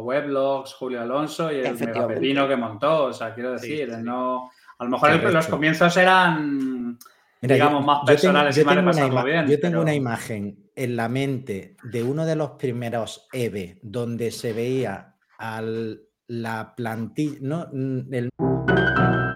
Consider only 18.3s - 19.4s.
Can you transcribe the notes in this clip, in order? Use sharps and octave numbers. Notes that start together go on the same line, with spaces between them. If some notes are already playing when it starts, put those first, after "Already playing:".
C2 C3 E3
C2 C3 F#3 F#6
G6
F#6
C2 B2 F#3 E6
G6